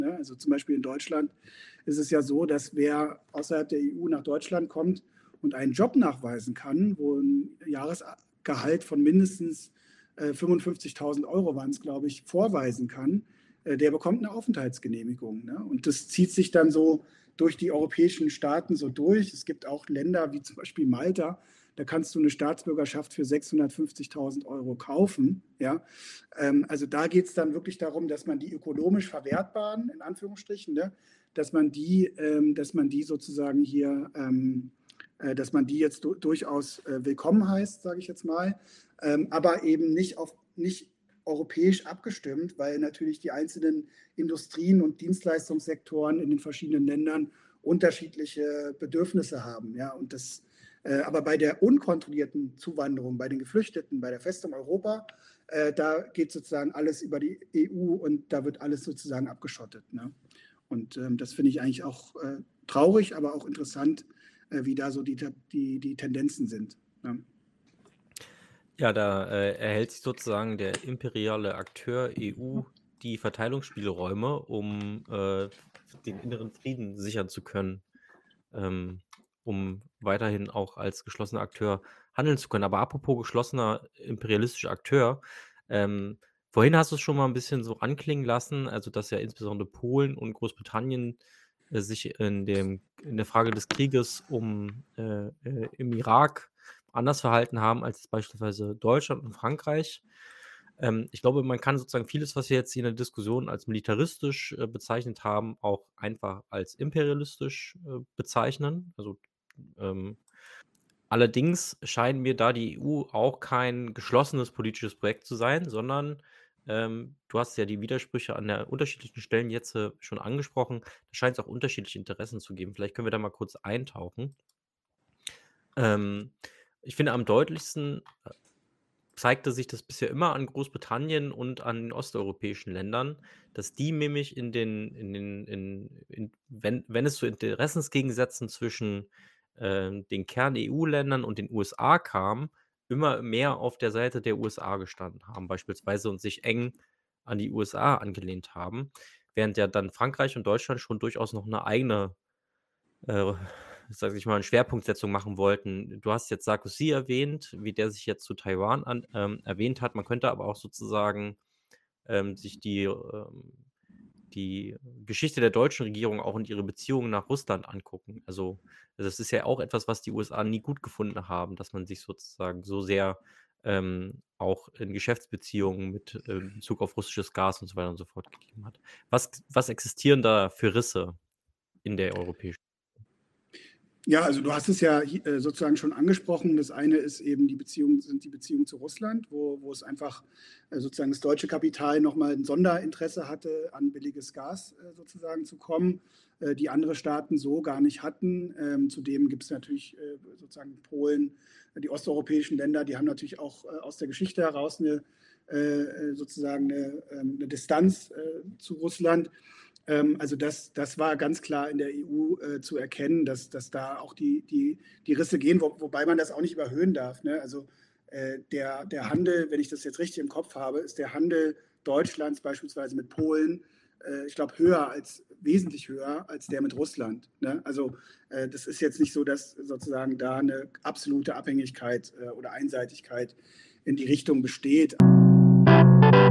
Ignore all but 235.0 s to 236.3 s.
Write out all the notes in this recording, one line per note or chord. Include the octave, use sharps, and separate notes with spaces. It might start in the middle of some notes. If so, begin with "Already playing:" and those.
Already playing: C3 F#3
C3 F#3 E4 G4
A4
G4 B4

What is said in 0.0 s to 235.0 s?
Ne? Also zum Beispiel in Deutschland ist es ja so, dass wer außerhalb der EU nach Deutschland kommt und einen Job nachweisen kann, wo ein Jahresgehalt von mindestens äh, 55.000 Euro waren es, glaube ich, vorweisen kann, äh, der bekommt eine Aufenthaltsgenehmigung. Ne? Und das zieht sich dann so durch die europäischen Staaten so durch. Es gibt auch Länder wie zum Beispiel Malta, da kannst du eine Staatsbürgerschaft für 650.000 Euro kaufen. Ja? Ähm, also da geht es dann wirklich darum, dass man die ökonomisch verwertbaren, in Anführungsstrichen, ne? dass, man die, ähm, dass man die sozusagen hier, ähm, äh, dass man die jetzt du durchaus äh, willkommen heißt, sage ich jetzt mal, ähm, aber eben nicht auf nicht europäisch abgestimmt, weil natürlich die einzelnen Industrien und Dienstleistungssektoren in den verschiedenen Ländern unterschiedliche Bedürfnisse haben. Ja, und das, äh, aber bei der unkontrollierten Zuwanderung, bei den Geflüchteten, bei der Festung Europa, äh, da geht sozusagen alles über die EU und da wird alles sozusagen abgeschottet. Ne? Und ähm, das finde ich eigentlich auch äh, traurig, aber auch interessant, äh, wie da so die, die, die Tendenzen sind. Ne? Ja, da äh, erhält sich sozusagen der imperiale Akteur EU die Verteilungsspielräume, um äh, den inneren Frieden sichern zu können, ähm, um weiterhin auch als geschlossener Akteur handeln zu können. Aber apropos geschlossener imperialistischer Akteur, ähm, vorhin hast du es schon mal ein bisschen so anklingen lassen, also dass ja insbesondere Polen und Großbritannien äh, sich in, dem, in der Frage des Krieges um äh, äh im Irak anders verhalten haben als beispielsweise Deutschland und Frankreich. Ähm, ich glaube, man kann sozusagen vieles, was wir jetzt hier in der Diskussion als militaristisch äh, bezeichnet haben, auch einfach als imperialistisch äh, bezeichnen. Also ähm, allerdings scheint mir da die EU auch kein geschlossenes politisches Projekt zu sein, sondern ähm, du hast ja die Widersprüche an der unterschiedlichen Stellen jetzt äh, schon angesprochen. Da scheint es auch unterschiedliche Interessen zu geben. Vielleicht können wir da mal kurz eintauchen. Ähm, ich finde, am deutlichsten äh, zeigte sich das bisher immer an Großbritannien und an den osteuropäischen Ländern, dass die nämlich in den, in den, in, in, wenn, wenn es zu Interessensgegensätzen zwischen äh, den Kern-EU-Ländern und den USA kam, immer mehr auf der Seite der USA gestanden haben, beispielsweise und sich eng an die USA angelehnt haben, während ja dann Frankreich und Deutschland schon durchaus noch eine eigene äh, sag ich mal, eine Schwerpunktsetzung machen wollten. Du hast jetzt Sarkozy erwähnt, wie der sich jetzt zu Taiwan an, ähm, erwähnt hat. Man könnte aber auch sozusagen ähm, sich die, ähm, die Geschichte der deutschen Regierung auch in ihre Beziehungen nach Russland angucken. Also, das ist ja auch etwas, was die USA nie gut gefunden haben, dass man sich sozusagen so sehr ähm, auch in Geschäftsbeziehungen mit äh, Bezug auf russisches Gas und so weiter und so fort gegeben hat. Was, was existieren da für Risse in der europäischen ja, also du hast es ja äh, sozusagen schon angesprochen. Das eine ist eben die Beziehung, sind die Beziehungen zu Russland, wo, wo es einfach äh, sozusagen das deutsche Kapital nochmal ein Sonderinteresse hatte, an billiges Gas äh, sozusagen zu kommen, die andere Staaten so gar nicht hatten. Ähm, zudem gibt es natürlich sozusagen Polen, die osteuropäischen Länder, die haben natürlich auch aus der Geschichte heraus eine sozusagen eine, ähm, eine Distanz zu Russland. Ähm, also das, das war ganz klar in der EU äh, zu erkennen, dass, dass da auch die, die, die Risse gehen, wo, wobei man das auch nicht überhöhen darf. Ne? Also äh, der, der Handel, wenn ich das jetzt richtig im Kopf habe, ist der Handel Deutschlands beispielsweise mit Polen äh, ich glaube, höher als, wesentlich höher als der mit Russland. Ne? Also äh, das ist jetzt nicht so, dass sozusagen da eine absolute Abhängigkeit äh, oder Einseitigkeit in die Richtung besteht.